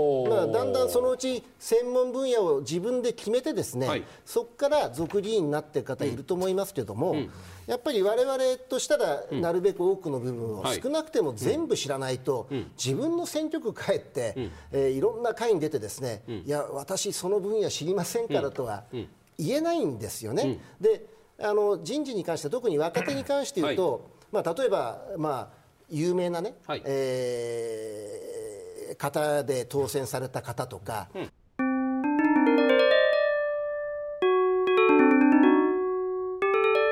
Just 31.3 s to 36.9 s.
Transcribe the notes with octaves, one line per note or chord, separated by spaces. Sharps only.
C4
D4
D#4
D4
C4
A#4
D5
C5
D5
D#5
D5
F#4
F#4
A4
D4
C4
C4
D4
D#4
F#4
G4
A4
A4
D5